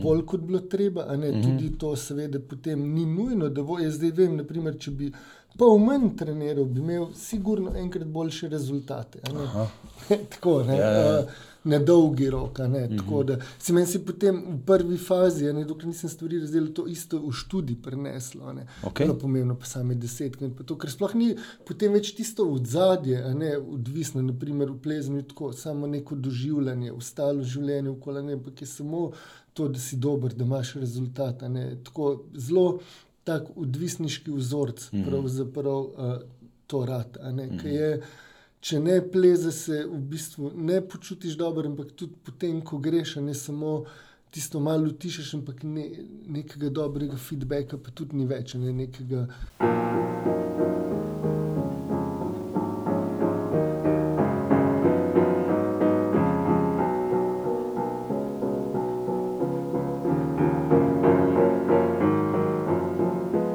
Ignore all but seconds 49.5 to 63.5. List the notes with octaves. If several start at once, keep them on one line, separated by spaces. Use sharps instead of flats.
B1 A#2 F3
B1 A#2 F3
F#2 F3 A#3 D#4
F#2 F3 A#3 D#4
D#2 D#3 G#3
D#2 D#3 G#3
F2 C#3 G#3 C#4
F2 C#3 G#3 C#4
A#1 G#2 F#3
A#1 G#2 F#3
A#1 G#2 F3 G#3 C#4
A#1 G#2 F3 G#3 C#4
D#2 D#3 F#3 A#3 D#4
D#2 D#3 F#3 A#3 D#4
G#1 F#2 C#3 G#3
G#1 F#2 C#3 G#3
F#2 F3 B3 D#4
F#2 F3 B3 D#4
G#2 F#3 B3 D#4
G#2 F#3 B3 D#4
F2 C#3 F3 G#3
F2 C#3 F3 G#3
B1 B2 F#3
B1 B2 F#3
B1 B2 A#3
B1 B2 A#3
C#2 B2 G#3 C#4
C#2 B2 G#3 C#4
B1 B2 F#3 B3
B1 B2 F#3 B3
C#2 C#3 F3 B3
C#2 C#3 F3 B3
D#2 C#3 F3
D#2 C#3 F3
G#1 F#2 C#3 F3 A#3
G#1 F#2 C#3 F3 A#3
F#1 F#2 F3 A#3 C#4
F#1 F#2 F3 A#3 C#4
G#2 D#3 F#3
G#2 D#3 F#3
F#1 F#2 F3
F#1 F#2 F3
F3 G#3 B3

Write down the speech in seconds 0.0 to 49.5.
-huh. bolj kot bilo treba. Ne, uh mhm. -huh. Tudi to, seveda, potem ni nujno, da bo jaz zdaj vem, naprimer, če bi. Pa v manj treniral bi imel, sigurno, enkrat boljše rezultate. Tako, ne. Ja, ja. Uh, na dolgi rok. Mm -hmm. Da se meni si potem v prvi fazi, ne, dokler nisem stvari razdelil, to isto v študij preneslo. Okay. Zelo pomembno, pa same desetke. Ker sploh ni potem več tisto v zadje, ne, odvisno, naprimer v plezanju, tako samo neko doživljanje, ustalo življenje, okolje, ampak je samo to, da si dober, da imaš rezultat. Tako zelo tak odvisniški vzorc, mm -hmm. pravzaprav uh, to rad. Mm -hmm če ne pleze, se v bistvu ne počutiš dobro, ampak tudi potem, ko greš, ne samo tisto malo utišaš, ampak ne, nekega dobrega feedbacka, pa tudi ni več, ne nekega